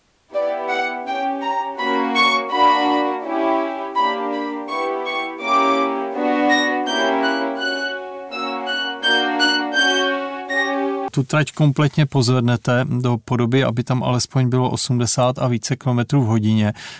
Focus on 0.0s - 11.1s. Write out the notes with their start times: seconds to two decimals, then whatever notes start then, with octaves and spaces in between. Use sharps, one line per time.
0.34 B3 E4 G4 D5
0.70 F#5
1.06 C#4 G4 G5
1.42 A#5
1.79 A#3 C#4 F#4 B5
2.15 C#6
2.51 A#3 D4 F#4 B5
3.24 C#4 E4 G4
3.96 A#3 D4 G4 B5
4.32 B5
4.69 B3 E4 G4 C#6
5.05 C#6
5.41 A#3 C#4 E4 G4 D6
6.14 B3 D4 F#4
6.49 A#6
6.86 A#3 C#4 E4 G4 G6
7.22 F#6
7.58 C#4 F#4 F#6
8.30 A#3 C#4 F#4 E6
8.67 F#6
9.03 A#3 D4 F#4 G6
9.40 F#6
9.76 C#4 F#4 G6
10.48 C#4 G4 A#6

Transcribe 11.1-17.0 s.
tu trať kompletně pozvednete do podoby, aby tam alespoň bylo 80 a více kilometrů v hodině,